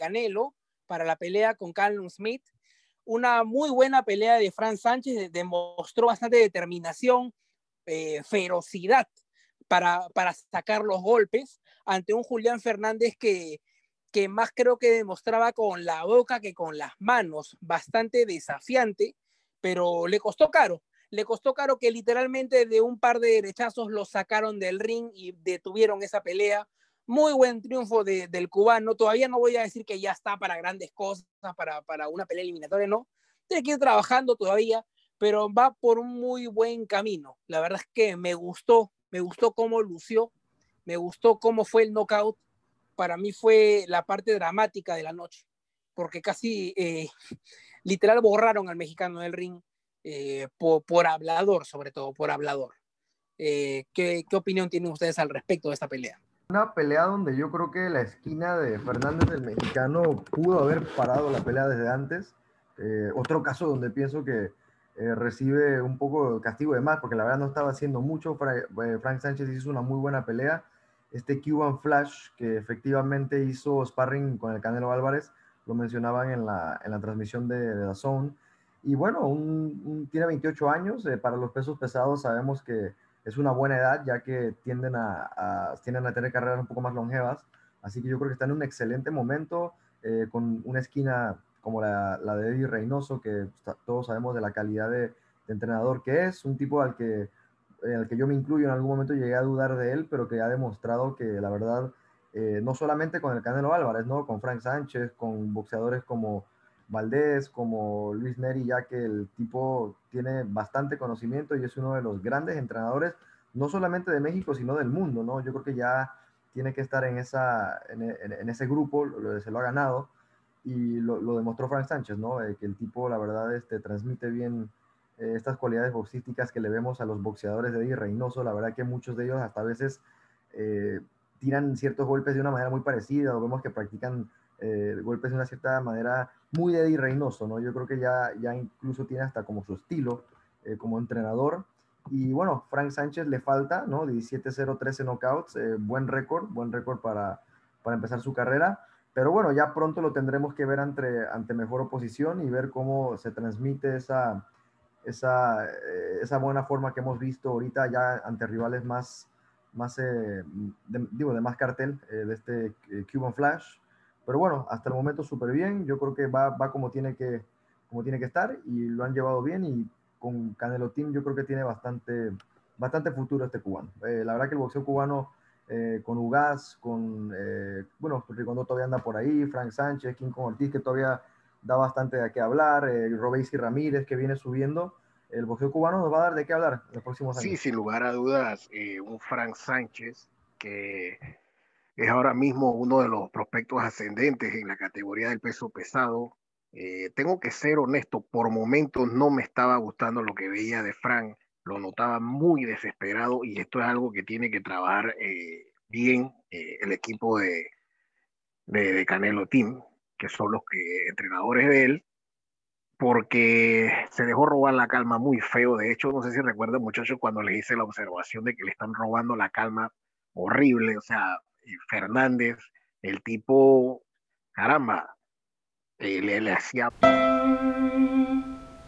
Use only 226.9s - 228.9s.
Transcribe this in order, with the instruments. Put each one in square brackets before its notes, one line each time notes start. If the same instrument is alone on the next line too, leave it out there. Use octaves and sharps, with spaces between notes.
[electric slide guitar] C4 [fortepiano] E5